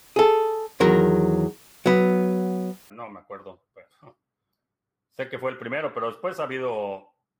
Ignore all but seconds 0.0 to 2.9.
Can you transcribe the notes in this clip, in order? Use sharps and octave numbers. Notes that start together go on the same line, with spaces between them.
G#4 A4
E2 D#3 F#3 A#4
F#3 B3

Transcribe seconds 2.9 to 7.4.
no me acuerdo. sé que fue el primero, pero después ha habido